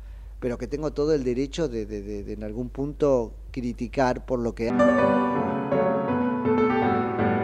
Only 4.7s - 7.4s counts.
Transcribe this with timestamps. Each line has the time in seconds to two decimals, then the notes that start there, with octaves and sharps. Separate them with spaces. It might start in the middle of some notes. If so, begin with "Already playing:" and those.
Already playing: B2 G3 B3
4.79 D5
4.88 C#5
4.98 B2 G3 B3 B4
5.35 C#3 F#3 A3
5.72 C#3 F#3 A3 C#5
6.08 B2 A3 B4
6.45 B2 A3 A4
6.58 A4
6.70 G4
6.82 A2 G3 B3 F#4
7.18 A2 G3 B3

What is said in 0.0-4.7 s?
pero que tengo todo el derecho de, de- en algún punto criticar por lo que